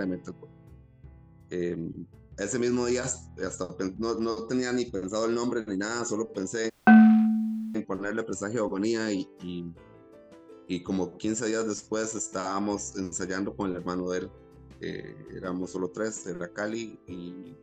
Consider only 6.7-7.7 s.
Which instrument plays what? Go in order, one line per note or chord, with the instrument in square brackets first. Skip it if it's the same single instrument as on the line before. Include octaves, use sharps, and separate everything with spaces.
[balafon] A3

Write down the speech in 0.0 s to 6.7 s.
de metalcore. Eh, ese mismo día hasta no, no, tenía ni pensado el nombre ni nada, solo pensé